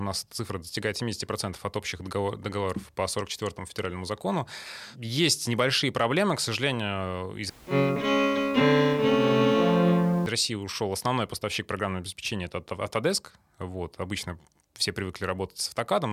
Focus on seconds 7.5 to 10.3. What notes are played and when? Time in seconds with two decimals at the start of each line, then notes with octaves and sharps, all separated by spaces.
7.68 C#3 F#3
7.99 G#3 C#4
8.55 D3 C4
9.01 C3 A3 C#4
9.56 F3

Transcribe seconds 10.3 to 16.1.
России ушел основной поставщик программного обеспечения, это Autodesk. Вот, обычно все привыкли работать с автокадом,